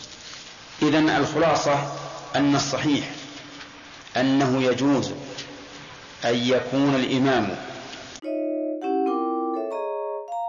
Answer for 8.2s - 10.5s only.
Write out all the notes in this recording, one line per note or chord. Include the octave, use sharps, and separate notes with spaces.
D#4 F4 C#5 D#5 E5
C#4 E4 G4 F#5
C4 E4 F4 A#4 G5 D6
A4 C#5 E5
G#4 C#5 D#5 A#5 C#6
F5 A#5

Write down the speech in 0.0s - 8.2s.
إذا الخلاصة أن الصحيح أنه يجوز أن يكون الإمام